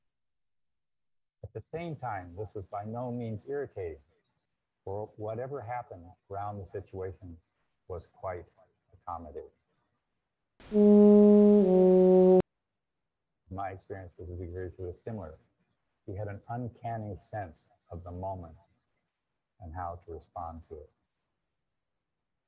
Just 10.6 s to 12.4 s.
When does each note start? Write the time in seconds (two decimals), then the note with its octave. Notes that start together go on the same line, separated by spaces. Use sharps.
10.74 G#3
11.63 F#3